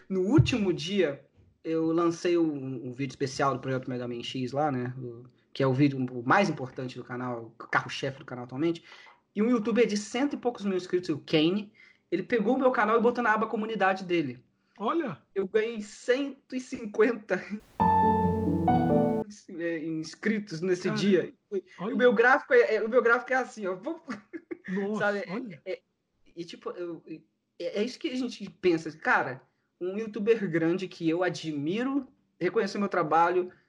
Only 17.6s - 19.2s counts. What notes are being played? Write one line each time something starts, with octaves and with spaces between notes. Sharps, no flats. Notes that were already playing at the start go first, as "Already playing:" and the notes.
F#2 A5
A3
F#2
E3
B2 F#5
A3 D5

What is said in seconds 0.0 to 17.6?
No último dia, eu lancei um, um vídeo especial do projeto Mega Man X lá, né, que é o vídeo mais importante do canal, o carro-chefe do canal atualmente, e um youtuber de cento e poucos mil inscritos, o Kane, ele pegou o meu canal e botou na aba comunidade dele. Olha! Eu ganhei 150